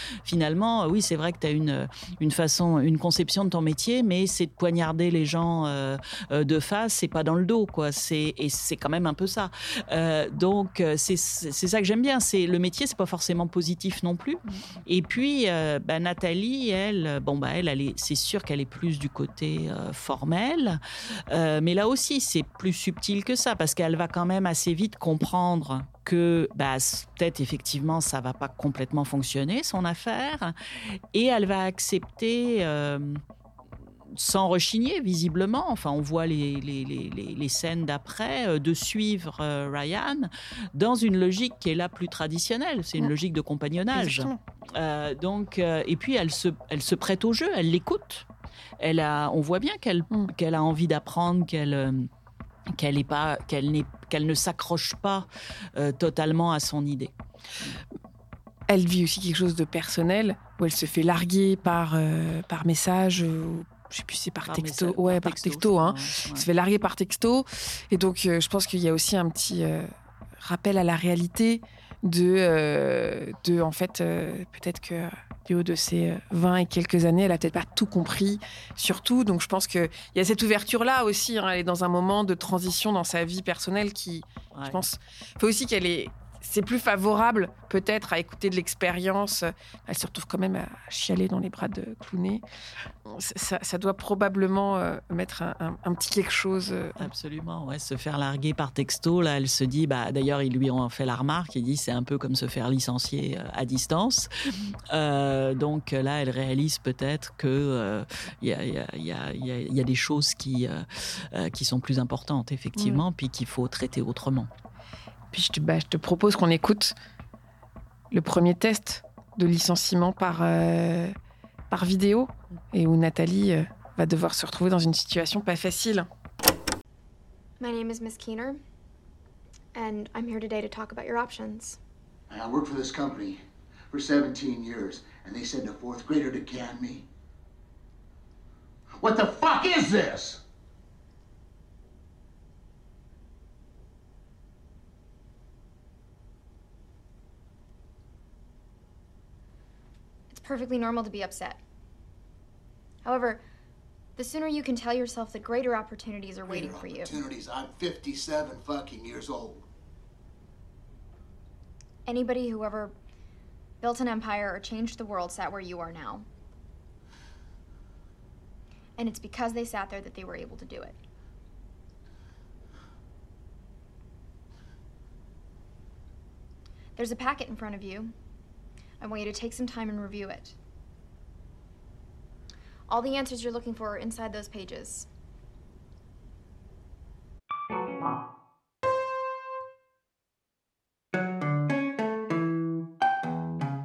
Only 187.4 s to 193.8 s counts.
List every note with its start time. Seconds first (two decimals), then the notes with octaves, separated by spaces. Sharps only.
187.51 D6
187.70 F3 F#3 A3 F#4 B4
187.88 C#4
188.01 B2 E3
188.83 C5
191.14 F#3
191.41 D3
191.70 C#4
191.99 A3
192.30 E3
193.02 G5
193.23 E2
193.61 C#3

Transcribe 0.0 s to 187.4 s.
finalement, oui, c'est vrai que tu as une, une façon, une conception de ton métier, mais c'est de poignarder les gens euh, euh, de face, c'est pas dans le dos, quoi. C'est et c'est quand même un peu ça. Euh, donc c'est ça que j'aime bien. C'est le métier, c'est pas forcément positif non plus. Et puis bah, Nathalie, elle, bon bah elle, elle est, c'est sûr qu'elle est plus du côté formel, mais là aussi c'est plus subtil que ça parce qu'elle va quand même assez vite comprendre que bah, peut-être effectivement ça va pas complètement fonctionner son affaire et elle va accepter euh, sans rechigner visiblement, enfin on voit les, les, les, les- scènes d'après, euh, de suivre euh, Ryan dans une logique qui est là plus traditionnelle, c'est une Mm. logique de compagnonnage. Donc, et puis elle se, elle se prête au jeu, elle l'écoute. Elle a, on voit bien qu'elle qu'elle a envie d'apprendre, qu'elle qu'elle pas, qu'elle n'est, qu'elle ne s'accroche pas euh, totalement à son idée. Elle vit aussi quelque chose de personnel, où elle se fait larguer par, euh, par message, ou je sais plus si c'est par, Par texto. message- ouais, par texto, texto. hein. ouais. Elle se fait larguer par texto. Et donc, euh, je pense qu'il y a aussi un petit euh, rappel à la réalité de, euh, de en fait, euh, peut-être que du haut de ses euh, 20 et quelques années, elle a peut-être pas tout compris, surtout. Donc, je pense qu'il y a cette ouverture-là aussi. hein. elle est dans un moment de transition dans sa vie personnelle qui, je pense, fait aussi qu'elle est. C'est plus favorable, peut-être, à écouter de l'expérience. Elle se retrouve quand même à chialer dans les bras de Clooney. Ça, ça doit probablement euh, mettre un, un- un petit quelque chose. euh, Absolument, ouais, se faire larguer par texto, là, elle se dit, bah, d'ailleurs, ils lui ont fait la remarque, il dit, c'est un peu comme se faire licencier euh, à distance. Euh, donc euh, là, elle réalise peut-être que euh, il y, a, y y y y des choses qui, euh, euh, qui sont plus importantes, effectivement, puis qu'il faut traiter autrement. Puis je te, bah, je te propose qu'on écoute le premier test de licenciement par, euh, par vidéo et où Nathalie euh, va devoir se retrouver dans une situation pas facile. My name is Miss Keener. and I'm here today to talk about your options. I worked for this company for 17 years, and they send a fourth grader to can me. What the fuck is this? Perfectly normal to be upset. However, the sooner you can tell yourself that greater opportunities are waiting for you. Opportunities. I'm 57 fucking years old. Anybody who ever built an empire or changed the world sat where you are now. And it's because they sat there that they were able to do it. There's a packet in front of you. I want you to take some time and review it. All the answers you're looking for are inside those pages.